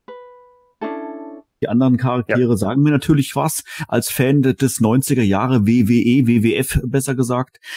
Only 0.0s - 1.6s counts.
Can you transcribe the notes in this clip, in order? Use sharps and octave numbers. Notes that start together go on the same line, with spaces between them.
B4
C#4 D4 E4 A4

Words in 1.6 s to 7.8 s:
Die anderen Charaktere ja. sagen mir natürlich was. Als Fan des 90er Jahre WWE, WWF besser gesagt.